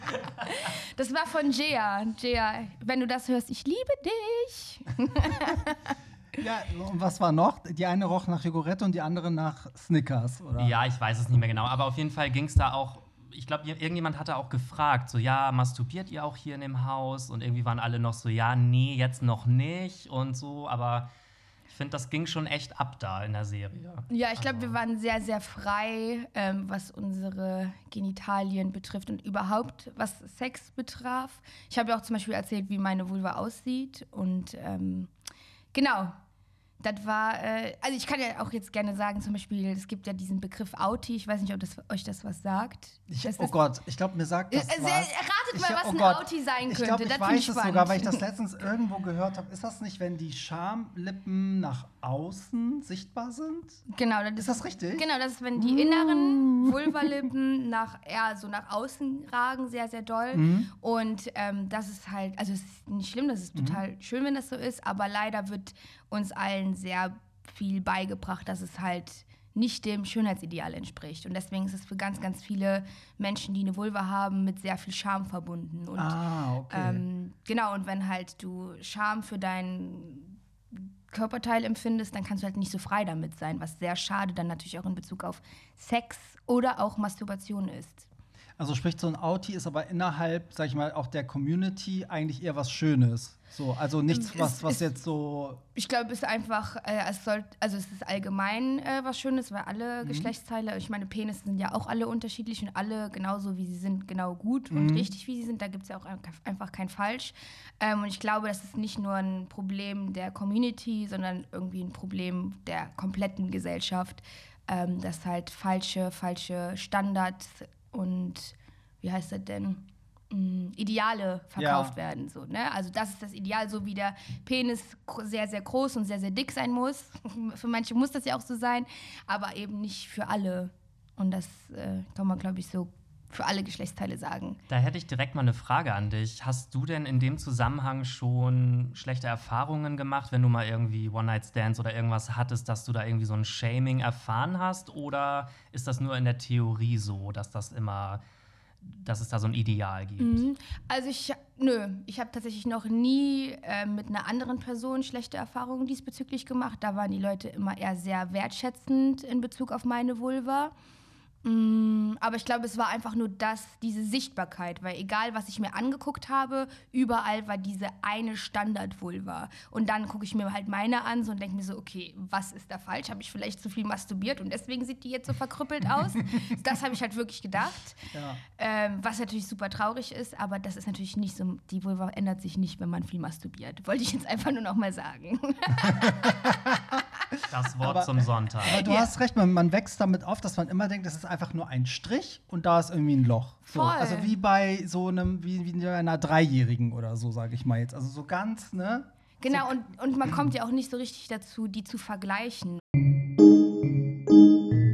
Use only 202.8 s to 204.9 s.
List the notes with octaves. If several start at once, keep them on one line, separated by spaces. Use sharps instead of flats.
C#3
G#3 D#4 G#4
C#3
G#3 D#4 G#4
A#2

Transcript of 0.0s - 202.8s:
Das war von Jea. Jea, wenn du das hörst, ich liebe dich. Ja, und was war noch? Die eine roch nach Jogurette und die andere nach Snickers, oder? Ja, ich weiß es nicht mehr genau, aber auf jeden Fall ging es da auch. Ich glaube, irgendjemand hatte auch gefragt, so, ja, masturbiert ihr auch hier in dem Haus? Und irgendwie waren alle noch so, ja, nee, jetzt noch nicht und so, aber finde, das ging schon echt ab da in der Serie. Ja, ich glaube, wir waren sehr, sehr frei, ähm, was unsere Genitalien betrifft und überhaupt, was Sex betraf. Ich habe ja auch zum Beispiel erzählt, wie meine Vulva aussieht. Und ähm, genau, das war, äh, also ich kann ja auch jetzt gerne sagen, zum Beispiel, es gibt ja diesen Begriff Auti, ich weiß nicht, ob das, euch das was sagt. Ich, das, oh Gott, ich glaube, mir sagt das Äh, was. ratet Ich- mal, was oh ein Gott. Auti sein Ich könnte. glaube, ich Das weiß ich es sogar, weil ich das letztens irgendwo gehört habe. Ist das nicht, wenn die Schamlippen nach außen sichtbar sind? Genau, das Ist das richtig? Genau, das ist, wenn die inneren Vulvalippen nach, eher so nach außen ragen, sehr, sehr doll. Mhm. Und ähm, das ist halt, also es ist nicht schlimm, das ist Mhm. total schön, wenn das so ist, aber leider wird uns allen sehr viel beigebracht, dass es halt nicht dem Schönheitsideal entspricht. Und deswegen ist es für ganz, ganz viele Menschen, die eine Vulva haben, mit sehr viel Scham verbunden. Und, Ah, okay. ähm, genau, und wenn halt du Scham für dein Körperteil empfindest, dann kannst du halt nicht so frei damit sein, was sehr schade dann natürlich auch in Bezug auf Sex oder auch Masturbation ist. Also sprich, so ein Outie ist aber innerhalb, sag ich mal, auch der Community eigentlich eher was Schönes. So, also nichts, Es was, was ist- jetzt so. Ich glaube, es ist einfach, äh, es soll, also es ist allgemein äh, was Schönes, weil alle Geschlechtsteile, ich meine, Penisse sind ja auch alle unterschiedlich und alle genauso wie sie sind, genau gut und richtig wie sie sind. Da gibt es ja auch ein- einfach kein Falsch. Ähm, und ich glaube, das ist nicht nur ein Problem der Community, sondern irgendwie ein Problem der kompletten Gesellschaft, ähm, dass halt falsche, falsche Standards und wie heißt das denn? Mm, Ideale verkauft Ja. werden. So, ne? Also das ist das Ideal, so wie der Penis sehr, sehr groß und sehr, sehr dick sein muss. für manche muss das ja auch so sein, aber eben nicht für alle. Und das äh, kann man, glaube ich, so für alle Geschlechtsteile sagen. Da hätte ich direkt mal eine Frage an dich. Hast du denn in dem Zusammenhang schon schlechte Erfahrungen gemacht, wenn du mal irgendwie One-Night-Stands oder irgendwas hattest, dass du da irgendwie so ein Shaming erfahren hast? Oder ist das nur in der Theorie so, dass das immer, dass es da so ein Ideal gibt? Also ich, nö, ich habe tatsächlich noch nie äh, mit einer anderen Person schlechte Erfahrungen diesbezüglich gemacht. Da waren die Leute immer eher sehr wertschätzend in Bezug auf meine Vulva. Mm, aber ich glaube, es war einfach nur das, diese Sichtbarkeit, weil egal, was ich mir angeguckt habe, überall war diese eine Standard-Vulva. Und dann gucke ich mir halt meine an so und denke mir so, okay, was ist da falsch? Habe ich vielleicht zu viel masturbiert und deswegen sieht die jetzt so verkrüppelt aus? das habe ich halt wirklich gedacht. Ja. Ähm, was natürlich super traurig ist, aber das ist natürlich nicht so, die Vulva ändert sich nicht, wenn man viel masturbiert. Wollte ich jetzt einfach nur noch mal sagen. Das Wort Aber- zum Sonntag. Aber du Ja. hast recht, man, man wächst damit auf, dass man immer denkt, das ist einfach nur ein Strich und da ist irgendwie ein Loch. So, Voll. also wie bei so einem, wie, wie einer Dreijährigen oder so, sage ich mal jetzt. Also so ganz, ne? Genau, und, und man kommt ja auch nicht so richtig dazu, die zu vergleichen.